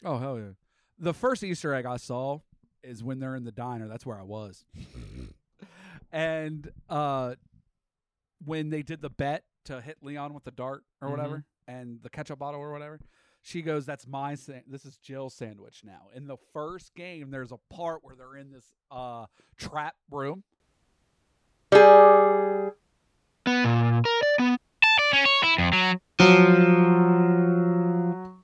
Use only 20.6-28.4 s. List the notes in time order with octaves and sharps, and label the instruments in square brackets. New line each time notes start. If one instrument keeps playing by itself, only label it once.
[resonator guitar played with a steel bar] G3 G#4
[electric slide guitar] B3
A#2
A#4
D5
B3
[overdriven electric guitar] A5
D5
C#4
C#5
E4
F2
F#3
[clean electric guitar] F3 [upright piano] F#3